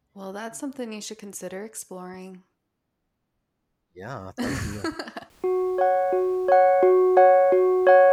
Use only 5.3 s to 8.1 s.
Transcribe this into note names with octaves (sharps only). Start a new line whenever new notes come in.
F#4
C#5 F#5
F#4
C#5 F#5
F#4
C#5 F#5
F#4
C#5 F#5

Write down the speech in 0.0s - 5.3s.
Well, that's something you should consider exploring. Yeah, thank you.